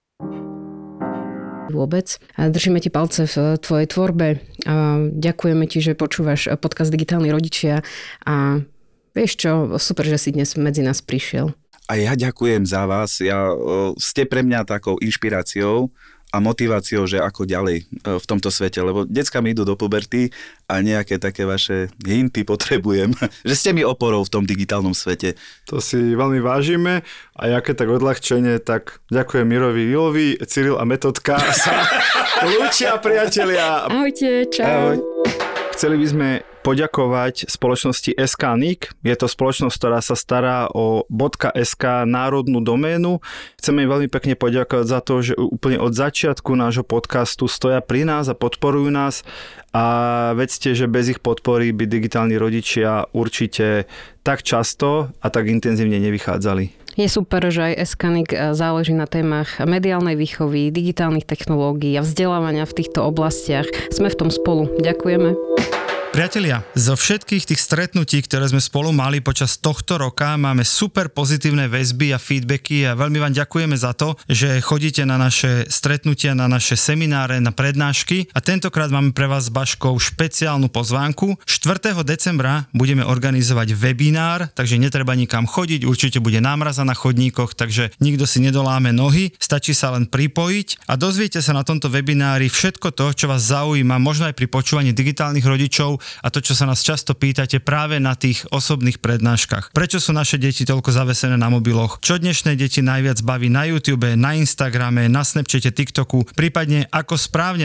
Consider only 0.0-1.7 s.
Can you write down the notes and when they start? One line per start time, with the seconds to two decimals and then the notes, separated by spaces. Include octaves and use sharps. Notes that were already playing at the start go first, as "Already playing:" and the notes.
0.20 D#2 D#3 G3
1.00 A#1 G#2 G3 C4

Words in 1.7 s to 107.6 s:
vôbec. Držíme ti palce v tvojej tvorbe. Ďakujeme ti, že počúvaš podcast Digitálni rodičia a vieš čo, super, že si dnes medzi nás prišiel. A ja ďakujem za vás. Ja, ste pre mňa takou inšpiráciou a motiváciou, že ako ďalej e, v tomto svete, lebo decka mi idú do puberty a nejaké také vaše hinty potrebujem, že ste mi oporou v tom digitálnom svete. To si veľmi vážime a jaké tak odľahčenie, tak ďakujem Mirovi Ilovi, Cyril a Metodka sa lúčia priatelia. Ahojte, čau. Ahoj. Chceli by sme poďakovať spoločnosti SKNIC. Je to spoločnosť, ktorá sa stará o .sk národnú doménu. Chceme im veľmi pekne poďakovať za to, že úplne od začiatku nášho podcastu stoja pri nás a podporujú nás a vedzte, že bez ich podpory by digitálni rodičia určite tak často a tak intenzívne nevychádzali. Je super, že aj Eskanik záleží na témach mediálnej výchovy, digitálnych technológií a vzdelávania v týchto oblastiach. Sme v tom spolu. Ďakujeme. Priatelia, zo všetkých tých stretnutí, ktoré sme spolu mali počas tohto roka, máme super pozitívne väzby a feedbacky a veľmi vám ďakujeme za to, že chodíte na naše stretnutia, na naše semináre, na prednášky a tentokrát máme pre vás s Baškou špeciálnu pozvánku. 4. decembra budeme organizovať webinár, takže netreba nikam chodiť, určite bude námraza na chodníkoch, takže nikto si nedoláme nohy, stačí sa len pripojiť a dozviete sa na tomto webinári všetko to, čo vás zaujíma, možno aj pri počúvaní digitálnych rodičov a to, čo sa nás často pýtate práve na tých osobných prednáškach. Prečo sú naše deti toľko zavesené na mobiloch? Čo dnešné deti najviac baví na YouTube, na Instagrame, na Snapchate, TikToku, prípadne ako správne